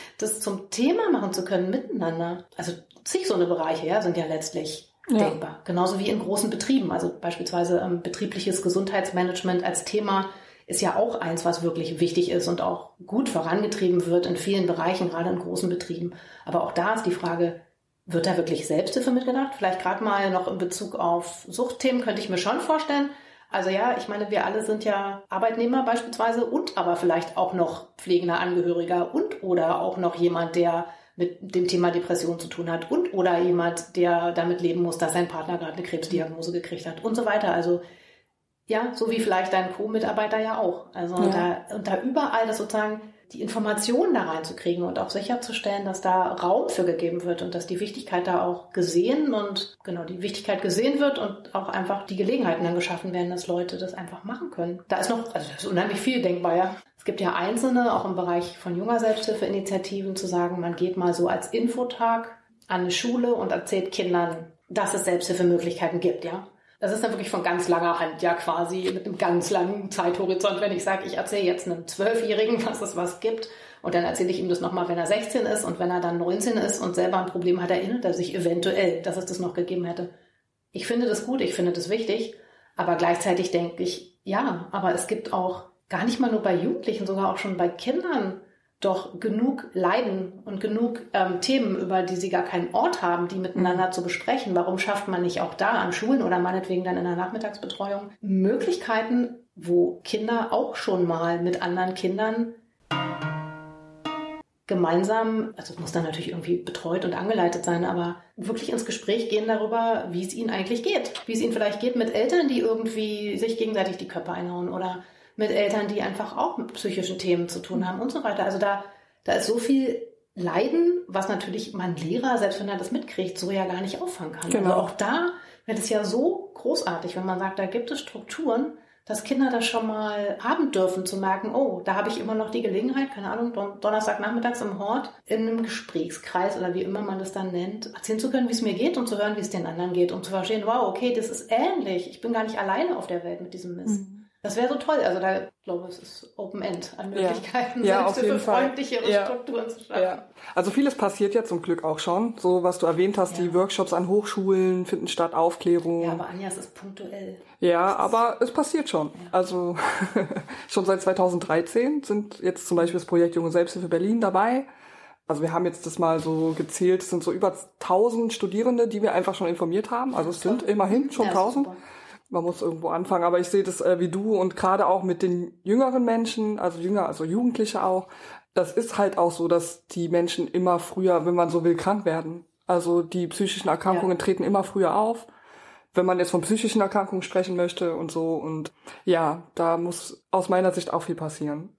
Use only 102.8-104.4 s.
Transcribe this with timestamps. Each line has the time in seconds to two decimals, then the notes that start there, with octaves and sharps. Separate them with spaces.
102.91 C#3 F3 D#4
103.22 D#3
104.05 D#4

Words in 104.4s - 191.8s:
gemeinsam, also es muss dann natürlich irgendwie betreut und angeleitet sein, aber wirklich ins Gespräch gehen darüber, wie es ihnen eigentlich geht. Wie es ihnen vielleicht geht mit Eltern, die irgendwie sich gegenseitig die Köpfe einhauen oder mit Eltern, die einfach auch mit psychischen Themen zu tun haben und so weiter. Also da, da ist so viel Leiden, was natürlich mein Lehrer, selbst wenn er das mitkriegt, so ja gar nicht auffangen kann. Genau. Also auch da wäre es ja so großartig, wenn man sagt, da gibt es Strukturen, dass Kinder das schon mal haben dürfen, zu merken, oh, da habe ich immer noch die Gelegenheit, keine Ahnung, Donnerstagnachmittags im Hort, in einem Gesprächskreis oder wie immer man das dann nennt, erzählen zu können, wie es mir geht und zu hören, wie es den anderen geht und zu verstehen, wow, okay, das ist ähnlich. Ich bin gar nicht alleine auf der Welt mit diesem Mist. Mhm. Das wäre so toll. Also da glaube ich, es ist Open End an Möglichkeiten, ja, ja jeden freundlichere ja. Strukturen zu schaffen. Ja. Also vieles passiert ja zum Glück auch schon. So was du erwähnt hast, ja. die Workshops an Hochschulen finden statt, Aufklärung. Ja, aber Anja, es ist punktuell. Ja, aber es passiert schon. Also schon seit 2013 sind jetzt zum Beispiel das Projekt Junge Selbsthilfe Berlin dabei. Also wir haben jetzt das mal so gezählt, es sind so über 1000 Studierende, die wir einfach schon informiert haben. Also es sind immerhin schon 1000. Super man muss irgendwo anfangen. Aber ich sehe das äh, wie du und gerade auch mit den jüngeren Menschen, also jünger, also Jugendliche auch. Das ist halt auch so, dass die Menschen immer früher, wenn man so will, krank werden. Also die psychischen Erkrankungen ja. treten immer früher auf, wenn man jetzt von psychischen Erkrankungen sprechen möchte und so. Und ja, da muss aus meiner Sicht auch viel passieren.